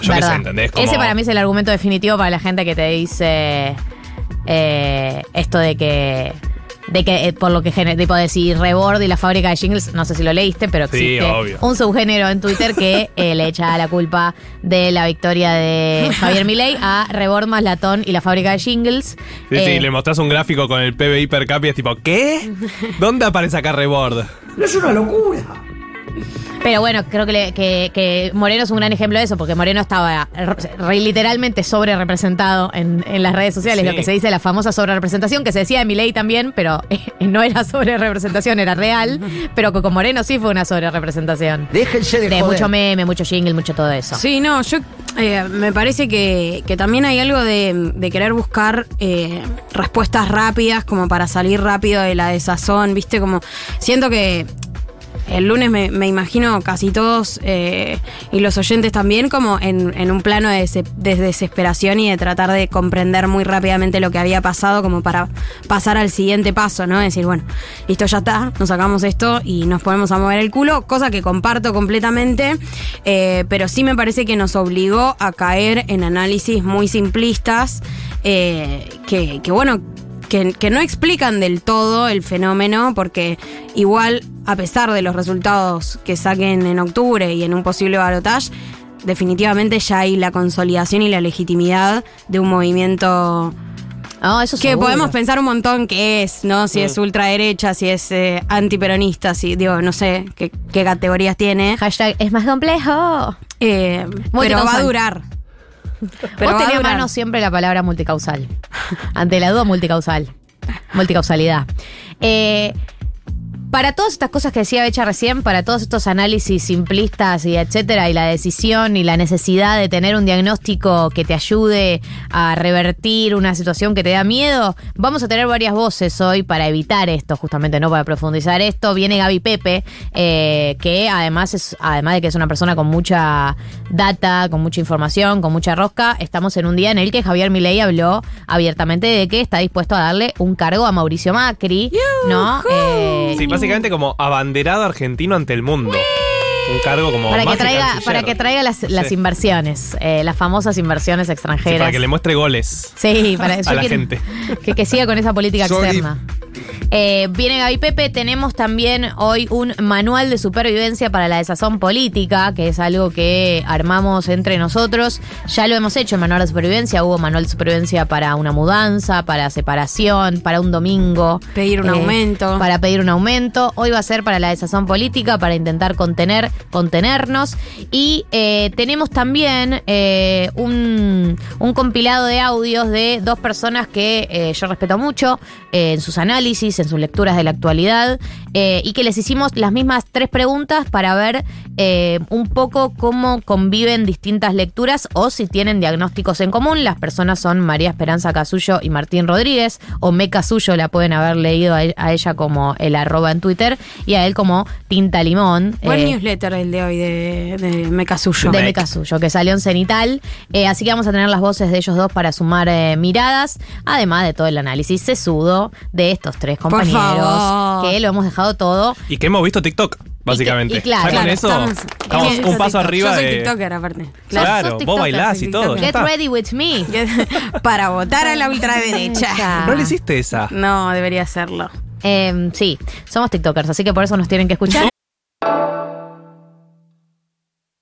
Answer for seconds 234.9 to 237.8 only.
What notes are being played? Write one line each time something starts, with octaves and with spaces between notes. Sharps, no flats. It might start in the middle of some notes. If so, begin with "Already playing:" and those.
E3 D4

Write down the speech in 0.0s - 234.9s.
Yo qué sé. ¿entendés? Como- Ese para mí es el argumento definitivo para la gente que te dice eh, esto de que de que eh, por lo que tipo decir Rebord y la fábrica de jingles, no sé si lo leíste, pero Sí, existe obvio. un subgénero en Twitter que eh, le echa la culpa de la victoria de Javier Milei a Rebord más Latón y la fábrica de jingles. Sí, Eh, sí, le mostrás un gráfico con el PBI per cápita y es tipo, ¿qué? ¿Dónde aparece acá Rebord? Pero bueno, creo que, le- que- que Moreno es un gran ejemplo de eso, porque Moreno estaba re- re- literalmente sobre representado en, en las redes sociales, Sí. lo que se dice la famosa sobre representación, que se decía de Milei también, pero eh, no era sobre representación, era real, pero con Moreno sí fue una sobre representación. Déjense de, De joder. mucho meme, mucho jingle, mucho todo eso. Sí, no, yo eh, me parece que, que también hay algo de, de querer buscar eh, respuestas rápidas como para salir rápido de la desazón, ¿viste? Como siento que el lunes me, imagino casi todos eh, y los oyentes también como en, un plano de desesperación y de tratar de comprender muy rápidamente lo que había pasado como para pasar al siguiente paso, ¿no? Decir, bueno, listo, ya está, nos sacamos esto y nos ponemos a mover el culo, cosa que comparto completamente, eh, pero sí me parece que nos obligó a caer en análisis muy simplistas eh, que, que, bueno, que, que no explican del todo el fenómeno, porque igual, a pesar de los resultados que saquen en octubre y en un posible balotaje, definitivamente ya hay la consolidación y la legitimidad de un movimiento No, eso que seguro. podemos pensar un montón que es, ¿no? Si es ultraderecha, si es eh, antiperonista, si, digo, no sé qué, qué categorías tiene. Hashtag es más complejo. Eh, pero va a durar. Vos Pero tenés a mano siempre la palabra multicausal. Ante la duda, multicausal. Multicausalidad. Eh, para todas estas cosas que decía Becha recién, para todos estos análisis simplistas y etcétera, y la decisión y la necesidad de tener un diagnóstico que te ayude a revertir una situación que te da miedo, vamos a tener varias voces hoy para evitar esto, justamente no para profundizar esto. Viene Gaby Pepe, eh, que además es, además de que es una persona con mucha data, con mucha información, con mucha rosca, estamos en un día en el que Javier Milei habló abiertamente de que está dispuesto a darle un cargo a Mauricio Macri, ¿no? Eh, Sí, básicamente como abanderado argentino ante el mundo. Un cargo como para que traiga, canciller. para que traiga las, las Sí. inversiones, eh, las famosas inversiones Sí, extranjeras. para que le muestre goles. Sí, para A la quiero gente. Que, que siga con esa política Sorry. externa. Eh, viene Gaby Pepe, tenemos también hoy un manual de supervivencia para la desazón política, que es algo que armamos entre nosotros. Ya lo hemos hecho, el manual de supervivencia. Hubo manual de supervivencia para una mudanza, para separación, para un domingo. Pedir un eh, aumento. Para pedir un aumento. Hoy va a ser para la desazón política, para intentar contener, contenernos. Y eh, tenemos también un, un compilado de audios de dos personas que yo respeto mucho en sus análisis, en sus lecturas de la actualidad, eh, y que les hicimos las mismas tres preguntas para ver eh, un poco cómo conviven distintas lecturas o si tienen diagnósticos en común. Las personas son María Esperanza Casullo y Martín Rodríguez, o Me Casullo la pueden haber leído a, a ella como el arroba en Twitter y a él como Tinta Limón. Buen Eh, newsletter el de hoy de, de Mecasuyo. de Meca Suyo, que salió en Cenital. Eh, así que vamos a tener las voces de ellos dos para sumar eh, miradas, además de todo el análisis sesudo de estos tres compañeros, favor. que lo hemos dejado todo. Y que hemos visto TikTok, básicamente. y claro, Ya con claro, eso estamos- un paso TikTok. arriba Yo soy de. TikToker, aparte. Claro, vos bailás y todo. Get está. ready with me. Para votar a la ultraderecha. No le hiciste esa. No, debería hacerlo. Eh, sí, somos TikTokers, así que por eso nos tienen que escuchar.